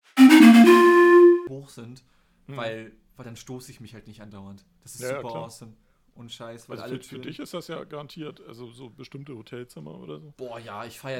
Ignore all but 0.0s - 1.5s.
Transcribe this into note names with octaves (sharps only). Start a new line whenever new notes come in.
C4
D#4
A#3
A#3
F4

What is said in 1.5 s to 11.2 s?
hoch sind, weil, weil dann stoße ich mich halt nicht andauernd. Das ist Hm. Ja, ja, super klar. awesome. Und scheiß, weil Also alle für, für dich ist das ja garantiert, also so bestimmte Hotelzimmer oder so. Boah, ja, ich feiere